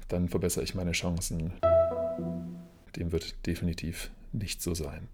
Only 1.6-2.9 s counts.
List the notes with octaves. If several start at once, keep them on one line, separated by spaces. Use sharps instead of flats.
F2 E5
B3
F2